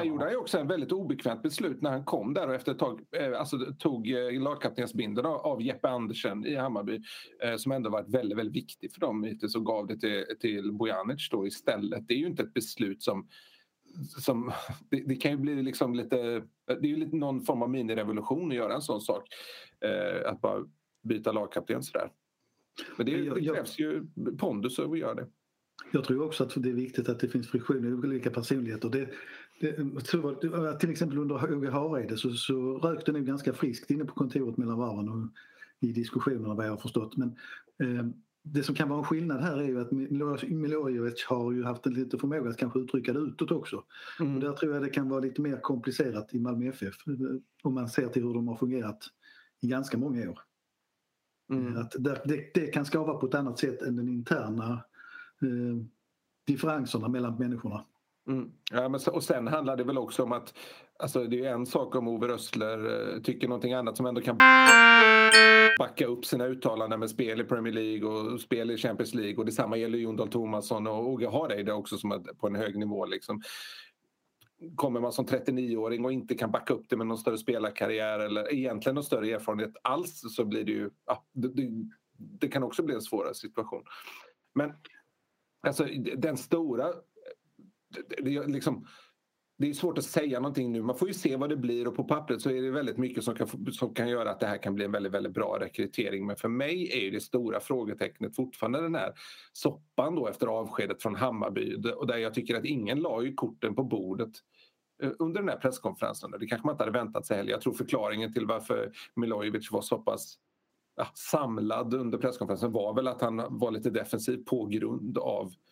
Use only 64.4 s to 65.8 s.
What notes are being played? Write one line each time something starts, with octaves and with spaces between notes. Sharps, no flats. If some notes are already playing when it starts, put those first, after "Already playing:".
Already playing: C4 C5 F6 A6 C7
A#3 A#4 G6 D7 F7
A3 A4
A3 A4 G6 A#6 D#7 G7